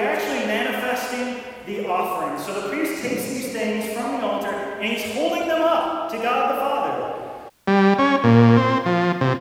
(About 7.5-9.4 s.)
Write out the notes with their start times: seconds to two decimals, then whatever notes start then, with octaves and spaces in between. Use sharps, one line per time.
7.67 G3
7.99 C#4
8.24 A#2
8.57 C4
8.86 F3
9.21 C3